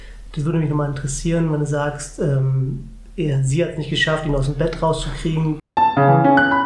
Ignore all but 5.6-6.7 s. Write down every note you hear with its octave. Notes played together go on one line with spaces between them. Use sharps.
A5
C#3
E3
C#4
F#6
B5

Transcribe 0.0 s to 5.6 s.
Das würde mich nochmal interessieren, wenn du sagst, ähm, er, sie hat es nicht geschafft, ihn aus dem Bett rauszukriegen.